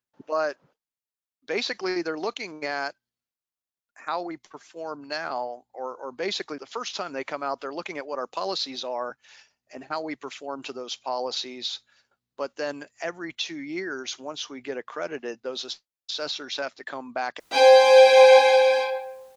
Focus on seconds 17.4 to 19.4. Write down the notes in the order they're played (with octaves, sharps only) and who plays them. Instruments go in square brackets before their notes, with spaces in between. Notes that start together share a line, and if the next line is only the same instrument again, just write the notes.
[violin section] C5 G5 G#5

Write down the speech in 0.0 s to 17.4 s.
But basically, they're looking at how we perform now, or, or basically the first time they come out, they're looking at what our policies are and how we perform to those policies. But then every two years, once we get accredited, those assessors have to come back